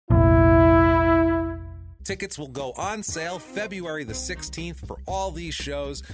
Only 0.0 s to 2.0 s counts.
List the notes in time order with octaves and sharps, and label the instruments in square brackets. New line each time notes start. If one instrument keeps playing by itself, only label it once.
[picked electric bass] F1 A#1 [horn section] E4